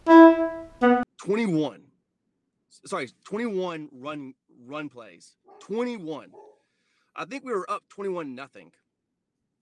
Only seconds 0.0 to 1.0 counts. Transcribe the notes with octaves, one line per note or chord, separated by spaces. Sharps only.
E4
B3